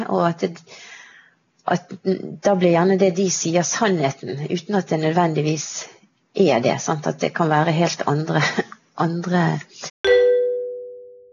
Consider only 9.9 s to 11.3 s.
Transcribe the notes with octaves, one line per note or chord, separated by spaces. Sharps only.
G4 B4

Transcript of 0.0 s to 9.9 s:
Og at, det, at da blir gjerne det de sier, sannheten, uten at det nødvendigvis er det. Sant? At det kan være helt andre, andre